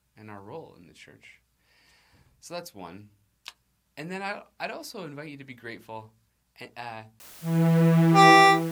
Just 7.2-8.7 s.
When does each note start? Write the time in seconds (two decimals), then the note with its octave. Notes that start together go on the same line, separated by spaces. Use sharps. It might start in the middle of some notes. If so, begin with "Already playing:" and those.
7.41 E3
8.15 G4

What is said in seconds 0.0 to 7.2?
and our role in the church. So that's one. And then I'd also invite you to be grateful uh,